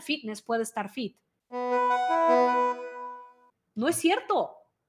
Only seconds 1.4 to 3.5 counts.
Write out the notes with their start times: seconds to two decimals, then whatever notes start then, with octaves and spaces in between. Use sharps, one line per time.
1.52 B3
1.71 B4
1.90 F#5
2.09 E4
2.28 B3
2.47 B4